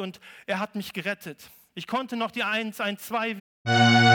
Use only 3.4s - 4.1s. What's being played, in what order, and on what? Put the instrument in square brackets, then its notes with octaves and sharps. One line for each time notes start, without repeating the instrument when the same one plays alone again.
[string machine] A#2 F#5